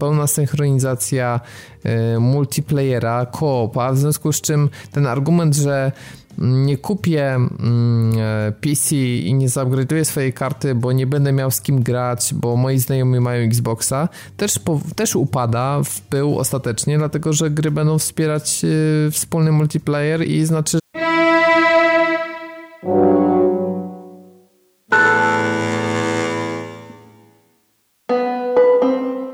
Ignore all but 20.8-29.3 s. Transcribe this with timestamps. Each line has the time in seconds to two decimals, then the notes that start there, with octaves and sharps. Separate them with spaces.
20.97 E4
22.85 G2 F#3
24.92 E2 A2 A4 F#6
28.09 B3
28.57 B4
28.82 C4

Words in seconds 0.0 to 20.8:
pełna synchronizacja y, multiplayera, koopa, w związku z czym ten argument, że nie kupię mm, e, PC i nie zupgrade'uję swojej karty, bo nie będę miał z kim grać, bo moi znajomi mają Xboxa, też, też upada w pył ostatecznie, dlatego że gry będą wspierać e, wspólny multiplayer i znaczy,